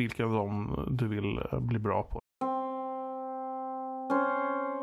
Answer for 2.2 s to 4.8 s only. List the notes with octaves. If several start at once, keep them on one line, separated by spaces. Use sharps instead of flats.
C4
C#4 C5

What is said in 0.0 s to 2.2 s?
vilka av dem du vill bli bra på.